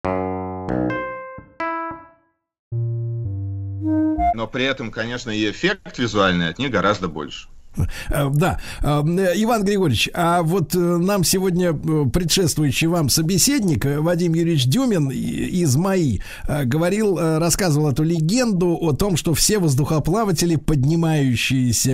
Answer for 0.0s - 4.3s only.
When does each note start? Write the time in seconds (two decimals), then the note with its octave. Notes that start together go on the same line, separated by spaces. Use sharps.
0.05 F#2
0.69 B1
0.90 C5
1.60 E4
2.72 A#2
3.25 G2
3.82 D#4
4.17 B1 F5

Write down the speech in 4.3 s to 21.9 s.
но при этом, конечно, и эффект визуальный от них гораздо больше. Э, да. Э, Иван Григорьевич, а вот э, нам сегодня предшествующий вам собеседник Вадим Юрьевич Дюмин из МАИ говорил, рассказывал эту легенду о том, что все воздухоплаватели, поднимающиеся